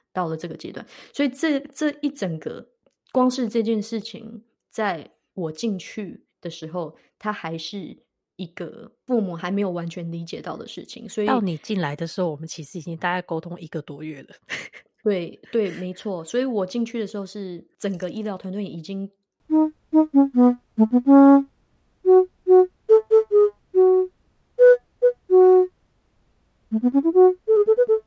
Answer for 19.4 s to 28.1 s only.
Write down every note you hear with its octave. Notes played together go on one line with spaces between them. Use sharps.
D#4
D#4
C#4
B3
A3
B3
C#4
F#4
F#4
A4
A4
G#4
F#4
B4
B4
F#4
A3
B3
C#4
E4
F#4
A4
G#4
A4
B4
A4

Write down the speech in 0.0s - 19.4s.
到了这个阶段，所以这这一整个光是这件事情，在我进去的时候，他还是。一个父母还没有完全理解到的事情，所以到你进来的时候，我们其实已经大概沟通一个多月了。对对，没错。所以我进去的时候，是整个医疗团队已经